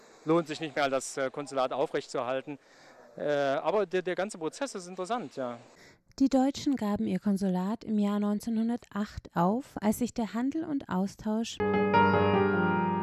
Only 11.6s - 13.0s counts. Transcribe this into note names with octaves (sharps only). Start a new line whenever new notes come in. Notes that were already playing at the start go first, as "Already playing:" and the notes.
Already playing: G2 G#4
G2 G#4
G2 A#4
G2 G#4
G2 G4
F3
G2